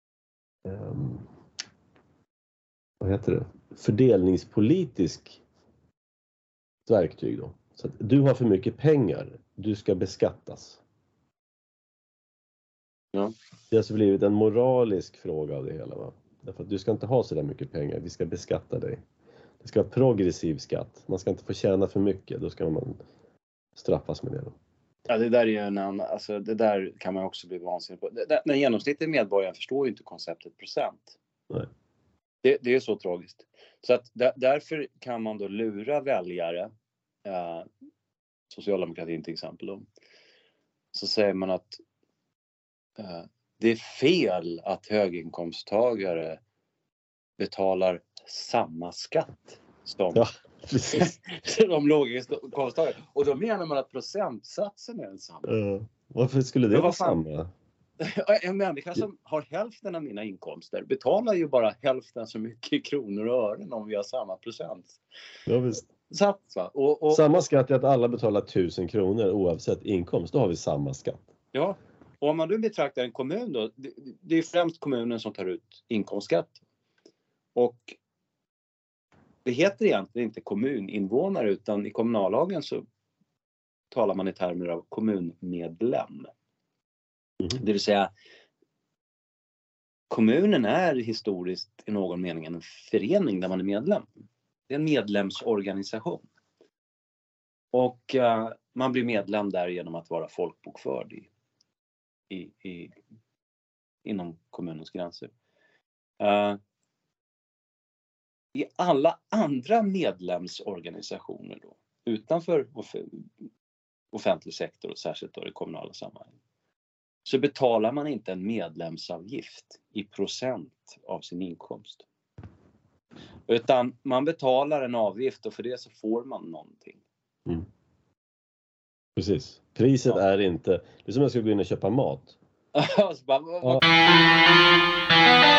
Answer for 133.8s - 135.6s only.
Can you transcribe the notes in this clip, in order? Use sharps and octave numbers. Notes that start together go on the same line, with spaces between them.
E3
F3
E3
F3
E3
B3
D4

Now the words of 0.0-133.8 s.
ehm, vad heter det? Fördelningspolitisk verktyg då. Så att du har för mycket pengar, du ska beskattas. Ja. Det har alltså blivit en moralisk fråga av det hela. Va? Därför att du ska inte ha så där mycket pengar, vi ska beskatta dig. Det ska vara progressiv skatt, man ska inte få tjäna för mycket, då ska man straffas med det. Då. Ja, det där är ju en alltså det där kan man också bli vansinnig på. Den genomsnittliga medborgaren förstår ju inte konceptet procent. Nej. Det, det är så tragiskt. Så att där, därför kan man då lura väljare, eh, socialdemokratin till exempel då. Så säger man att eh, det är fel att höginkomsttagare betalar samma skatt som Ja, de låginkomsttagare. Och då menar man att procentsatsen är densamma. Eh, varför skulle det vara samma? En människa som har hälften av mina inkomster betalar ju bara hälften så mycket i kronor och ören om vi har samma procentsats. Ja, visst. Va? Och, och, Samma skatt är att alla betalar 1000 kronor oavsett inkomst, då har vi samma skatt. ja. och om man nu betraktar en kommun då, det, det är främst kommunen som tar ut inkomstskatt. Och det heter egentligen inte kommuninvånare utan i kommunallagen så talar man i termer av kommunmedlem. Mm. Det vill säga kommunen är historiskt i någon mening en förening där man är medlem. Det är en medlemsorganisation. Och uh, man blir medlem där genom att vara folkbokförd i, i, i, inom kommunens gränser. Uh, I alla andra medlemsorganisationer då, utanför offentlig sektor och särskilt då det kommunala sammanhanget, så betalar man inte en medlemsavgift i procent av sin inkomst. Utan man betalar en avgift och för det så får man någonting. Precis. Priset Ja. är inte, det är som om jag skulle gå in och köpa mat. bara, vad, Ja.